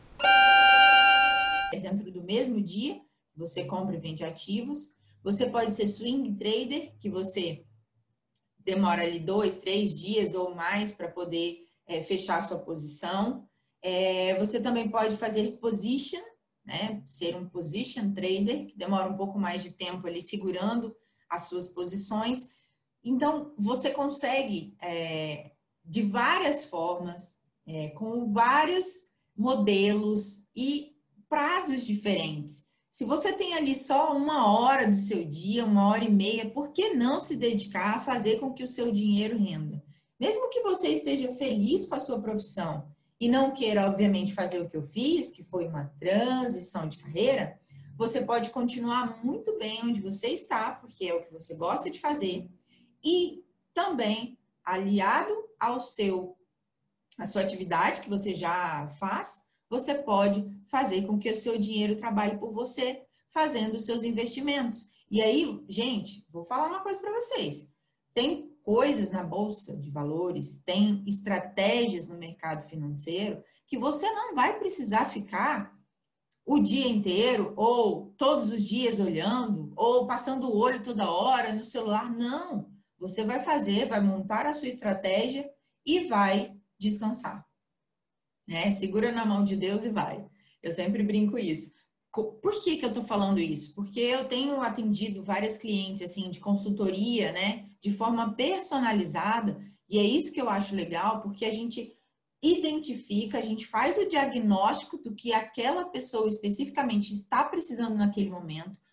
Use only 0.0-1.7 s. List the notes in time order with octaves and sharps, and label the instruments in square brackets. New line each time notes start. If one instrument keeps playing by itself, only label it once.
[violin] G5 F6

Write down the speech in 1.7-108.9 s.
é dentro do mesmo dia, você compra e vende ativos. Você pode ser swing trader, que você demora ali dois, três dias ou mais para poder é, fechar a sua posição. É, você também pode fazer position, né? Ser um position trader, que demora um pouco mais de tempo ali segurando as suas posições. Então, você consegue, é, de várias formas, é, com vários modelos e prazos diferentes, se você tem ali só uma hora do seu dia, uma hora e meia, por que não se dedicar a fazer com que o seu dinheiro renda? Mesmo que você esteja feliz com a sua profissão e não queira, obviamente, fazer o que eu fiz, que foi uma transição de carreira, você pode continuar muito bem onde você está, porque é o que você gosta de fazer, e também aliado ao seu a sua atividade que você já faz, você pode fazer com que o seu dinheiro trabalhe por você, fazendo os seus investimentos. E aí, gente, vou falar uma coisa para vocês. Tem coisas na bolsa de valores, tem estratégias no mercado financeiro que você não vai precisar ficar o dia inteiro ou todos os dias olhando ou passando o olho toda hora no celular. Não. Você vai fazer, vai montar a sua estratégia e vai descansar né? Segura na mão de Deus e vai. Eu sempre brinco isso. Por que, que eu tô falando isso? Porque eu tenho atendido várias clientes assim de consultoria, né, de forma personalizada, e é isso que eu acho legal, porque a gente identifica, a gente faz o diagnóstico do que aquela pessoa especificamente está precisando naquele momento,